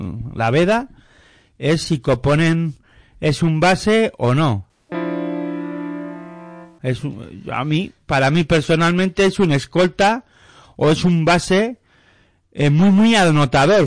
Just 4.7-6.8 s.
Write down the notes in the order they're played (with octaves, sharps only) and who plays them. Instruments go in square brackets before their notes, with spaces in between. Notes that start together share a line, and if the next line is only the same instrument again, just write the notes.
[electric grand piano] F3 E4 [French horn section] D4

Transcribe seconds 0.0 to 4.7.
la veda, es si Coponen es un base o no.